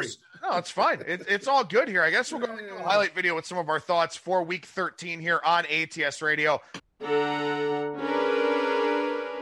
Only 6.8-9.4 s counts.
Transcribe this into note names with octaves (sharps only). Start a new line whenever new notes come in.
D3 D4 A4 F#5 A#5
C#4 D4 G#4 A#4 B4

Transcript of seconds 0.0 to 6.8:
first no, it's fine. It, it's all good here. I guess we'll go to do a highlight video with some of our thoughts for Week 13 here on ATS Radio.